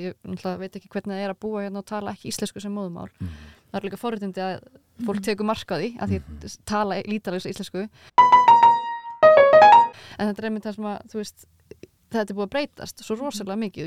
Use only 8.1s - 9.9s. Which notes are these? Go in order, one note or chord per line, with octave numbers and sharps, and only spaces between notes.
B5
B5
A#5
A#5
D#5
C#5
D#5
G#5
A#5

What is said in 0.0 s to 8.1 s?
Ég veit ekki hvernig það er að búa hérna og tala ekki íslensku sem móðumál það er líka forréttindi að fólk tekur markaði að því tala lítalega íslensku.